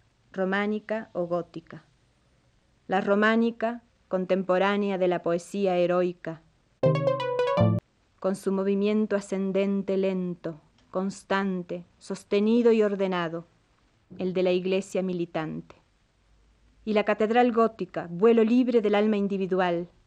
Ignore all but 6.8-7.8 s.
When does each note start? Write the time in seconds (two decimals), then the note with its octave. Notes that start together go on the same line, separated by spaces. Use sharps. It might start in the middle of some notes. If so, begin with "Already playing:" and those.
6.83 C3 D#3 C5
6.95 C#5
7.07 C5
7.20 B4
7.39 B4
7.47 C#5
7.57 A2 F3 D5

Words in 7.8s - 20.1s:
con su movimiento ascendente lento, constante, sostenido y ordenado, el de la iglesia militante. Y la catedral gótica, vuelo libre del alma individual,